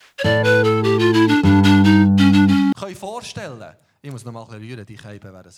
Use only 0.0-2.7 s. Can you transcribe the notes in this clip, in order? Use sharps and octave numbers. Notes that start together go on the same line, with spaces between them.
C#5
A2 D5
B4
A4
G4
F4
E4
D4
G2 D4
D4
D#4
C#4
D4
C#4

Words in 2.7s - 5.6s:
vorstellen können. Ich muss noch mal rühren, die Scheibe wäre